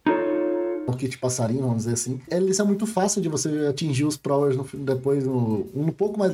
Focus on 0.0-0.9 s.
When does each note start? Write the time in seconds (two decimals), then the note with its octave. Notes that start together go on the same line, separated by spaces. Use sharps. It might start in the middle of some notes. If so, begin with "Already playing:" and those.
0.06 D#4 F4 A4 C#5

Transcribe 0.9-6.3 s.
o kit passarinho, vamos dizer assim. É lista muito fácil de você atingir os Prowers no, depois, no, um pouco mais